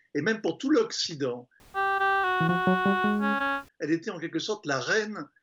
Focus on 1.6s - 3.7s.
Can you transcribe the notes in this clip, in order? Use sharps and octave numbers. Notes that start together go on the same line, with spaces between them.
G4
G4
F#4
E3
F3 F#4
F#3
G3
G#3
C#4
C#4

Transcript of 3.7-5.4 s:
Elle était en quelque sorte la reine